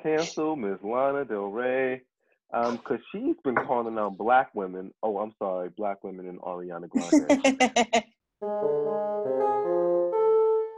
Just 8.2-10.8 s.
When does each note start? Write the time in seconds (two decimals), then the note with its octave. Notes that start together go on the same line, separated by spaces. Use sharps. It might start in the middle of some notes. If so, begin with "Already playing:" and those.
8.42 G#3
8.62 D3
8.85 G#3
9.25 C3
9.40 G#4
9.64 F3
10.12 A4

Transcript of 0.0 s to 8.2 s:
cancel Miss Lana Del Rey um, because she's been calling out black women. Oh, I'm sorry, black women and Ariana Grande.